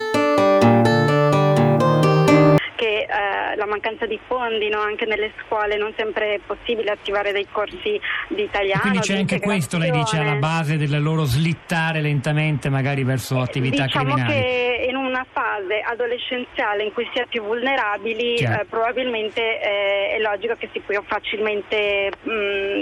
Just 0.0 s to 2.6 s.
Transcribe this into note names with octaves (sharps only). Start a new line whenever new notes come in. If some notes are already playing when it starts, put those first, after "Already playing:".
Already playing: A4
D4
G3
A#2
D3 A4
D4
G3
A#2
D#3 C5
G4
D#3 D4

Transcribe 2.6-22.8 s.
che eh, la mancanza di fondi no? anche nelle scuole non sempre è possibile attivare dei corsi di italiano. E quindi c'è anche questo, lei dice, alla base del loro slittare lentamente magari verso attività diciamo criminali. che in una fase adolescenziale in cui si è più vulnerabili eh, probabilmente eh, è logico che si può facilmente mh,